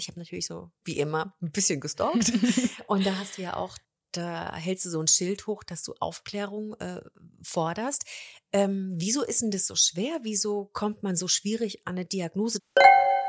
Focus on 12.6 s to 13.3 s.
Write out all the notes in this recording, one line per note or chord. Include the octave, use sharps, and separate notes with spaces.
C#5 F#5 G5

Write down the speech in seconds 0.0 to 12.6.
Ich habe natürlich so, wie immer, ein bisschen gestalkt. und da hast du ja auch da hältst du so ein Schild hoch, dass du Aufklärung äh, forderst. Ähm, wieso ist denn das so schwer? Wieso kommt man so schwierig an eine Diagnose?